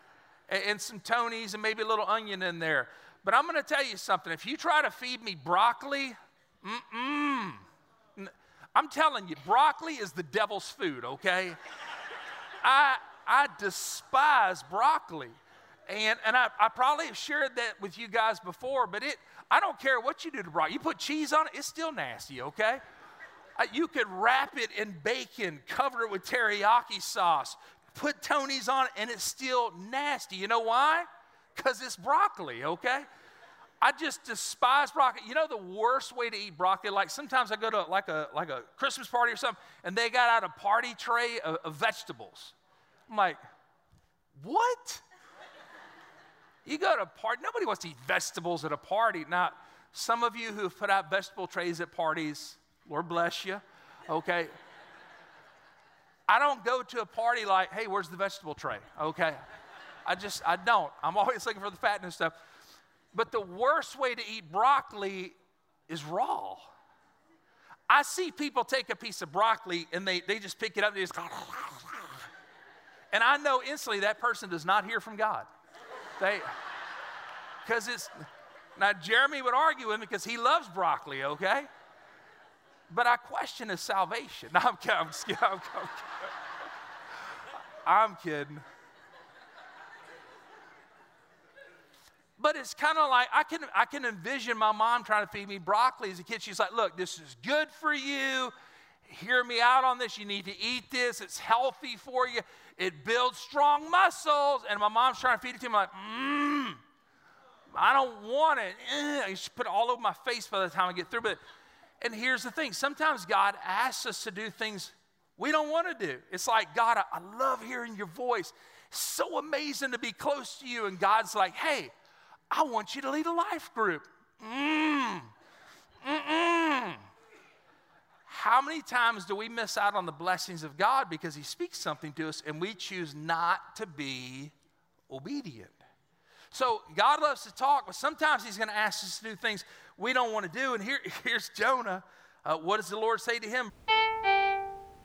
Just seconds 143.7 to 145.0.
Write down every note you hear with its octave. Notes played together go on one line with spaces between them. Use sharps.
A4
G4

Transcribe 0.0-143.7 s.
and some Tonys and maybe a little onion in there. But I'm going to tell you something. If you try to feed me broccoli, mm-mm. I'm telling you, broccoli is the devil's food, okay? I, I despise broccoli. And, and I, I probably have shared that with you guys before, but it, I don't care what you do to broccoli. You put cheese on it, it's still nasty, okay? Uh, you could wrap it in bacon, cover it with teriyaki sauce, put Tonys on it, and it's still nasty. You know why? Because it's broccoli, okay? I just despise broccoli. You know the worst way to eat broccoli? Like sometimes I go to like a like a Christmas party or something, and they got out a party tray of, of vegetables. I'm like, what? You go to a party, nobody wants to eat vegetables at a party. Now, some of you who have put out vegetable trays at parties, Lord bless you, okay? I don't go to a party like, hey, where's the vegetable tray? Okay. I just, I don't. I'm always looking for the fat and stuff. But the worst way to eat broccoli is raw. I see people take a piece of broccoli and they, they just pick it up and they just and I know instantly that person does not hear from God. They because it's now Jeremy would argue with me because he loves broccoli, okay? But I question his salvation. No, I'm, I'm, I'm, I'm, I'm kidding. But it's kind of like I can, I can envision my mom trying to feed me broccoli as a kid. She's like, Look, this is good for you. Hear me out on this. You need to eat this. It's healthy for you. It builds strong muscles. And my mom's trying to feed it to me. I'm like, mmm, I don't want it. Eh, I should put it all over my face by the time I get through. But, and here's the thing sometimes God asks us to do things we don't want to do. It's like, God, I, I love hearing your voice. so amazing to be close to you. And God's like, hey, I want you to lead a life group. Mmm. Mm-mm. How many times do we miss out on the blessings of God because He speaks something to us and we choose not to be obedient? So God loves to talk, but sometimes He's going to ask us to do things we don't want to do. And here, here's Jonah. Uh, what does the Lord say to him?